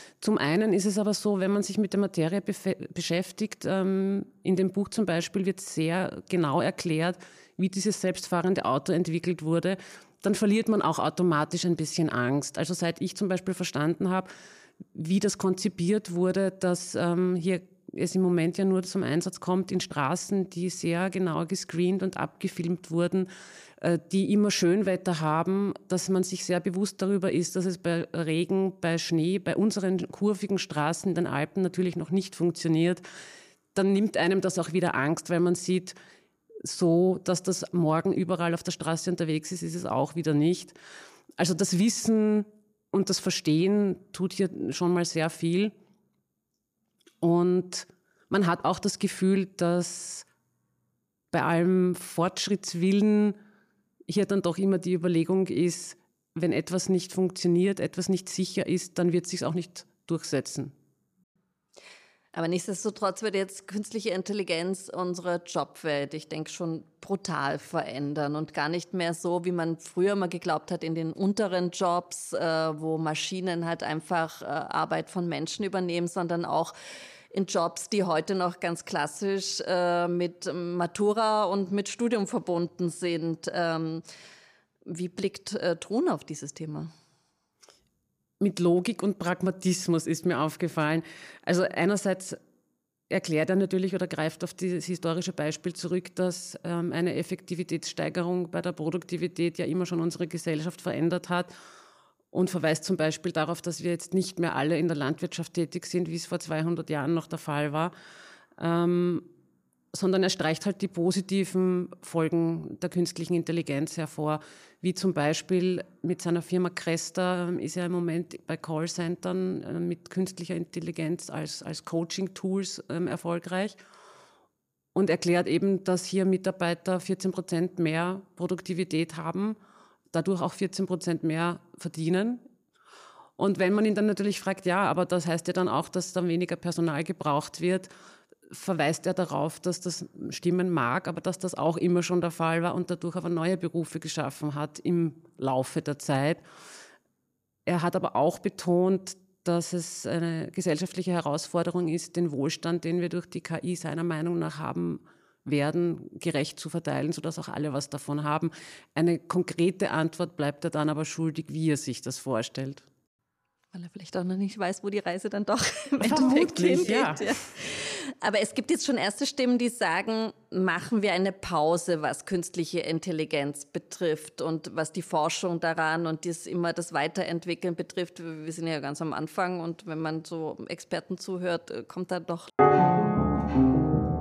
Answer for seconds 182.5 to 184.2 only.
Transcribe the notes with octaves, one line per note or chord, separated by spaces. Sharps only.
D3 F#4 G#4
F3
G#3
D2
D2
C3
D#3
E1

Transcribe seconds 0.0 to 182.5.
Zum einen ist es aber so, wenn man sich mit der Materie beschäftigt, ähm, in dem Buch zum Beispiel wird sehr genau erklärt, wie dieses selbstfahrende Auto entwickelt wurde, dann verliert man auch automatisch ein bisschen Angst. Also seit ich zum Beispiel verstanden habe, wie das konzipiert wurde, dass ähm, hier es im Moment ja nur zum Einsatz kommt in Straßen, die sehr genau gescreent und abgefilmt wurden, äh, die immer Schönwetter haben, dass man sich sehr bewusst darüber ist, dass es bei Regen, bei Schnee, bei unseren kurvigen Straßen in den Alpen natürlich noch nicht funktioniert, dann nimmt einem das auch wieder Angst, weil man sieht, so, dass das morgen überall auf der Straße unterwegs ist, ist es auch wieder nicht. Also das Wissen und das Verstehen tut hier schon mal sehr viel. Und man hat auch das Gefühl, dass bei allem Fortschrittswillen hier dann doch immer die Überlegung ist, wenn etwas nicht funktioniert, etwas nicht sicher ist, dann wird es sich auch nicht durchsetzen. Aber nichtsdestotrotz wird jetzt künstliche Intelligenz unsere Jobwelt, ich denke, schon brutal verändern und gar nicht mehr so, wie man früher mal geglaubt hat, in den unteren Jobs, äh, wo Maschinen halt einfach äh, Arbeit von Menschen übernehmen, sondern auch in Jobs, die heute noch ganz klassisch äh, mit Matura und mit Studium verbunden sind. Ähm, wie blickt äh, Thron auf dieses Thema? Mit Logik und Pragmatismus ist mir aufgefallen. Also einerseits erklärt er natürlich oder greift auf dieses historische Beispiel zurück, dass ähm, eine Effektivitätssteigerung bei der Produktivität ja immer schon unsere Gesellschaft verändert hat und verweist zum Beispiel darauf, dass wir jetzt nicht mehr alle in der Landwirtschaft tätig sind, wie es vor 200 Jahren noch der Fall war. Ähm, sondern er streicht halt die positiven Folgen der künstlichen Intelligenz hervor, wie zum Beispiel mit seiner Firma Cresta ähm, ist er im Moment bei Callcentern äh, mit künstlicher Intelligenz als, als Coaching-Tools ähm, erfolgreich und erklärt eben, dass hier Mitarbeiter 14 Prozent mehr Produktivität haben, dadurch auch 14 Prozent mehr verdienen. Und wenn man ihn dann natürlich fragt, ja, aber das heißt ja dann auch, dass dann weniger Personal gebraucht wird, verweist er darauf, dass das stimmen mag, aber dass das auch immer schon der Fall war und dadurch aber neue Berufe geschaffen hat im Laufe der Zeit. Er hat aber auch betont, dass es eine gesellschaftliche Herausforderung ist, den Wohlstand, den wir durch die KI seiner Meinung nach haben werden, gerecht zu verteilen, sodass auch alle was davon haben. Eine konkrete Antwort bleibt er dann aber schuldig, wie er sich das vorstellt. Weil er vielleicht auch noch nicht weiß, wo die Reise dann doch im Endeffekt hingeht. Ja. ja. Aber es gibt jetzt schon erste Stimmen, die sagen, machen wir eine Pause, was künstliche Intelligenz betrifft und was die Forschung daran und das immer das Weiterentwickeln betrifft. Wir sind ja ganz am Anfang und wenn man so Experten zuhört, kommt da doch